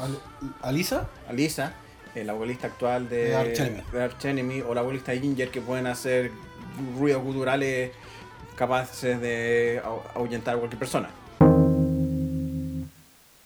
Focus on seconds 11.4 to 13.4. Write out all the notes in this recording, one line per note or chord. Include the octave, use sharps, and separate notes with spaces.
E2 D#3 C4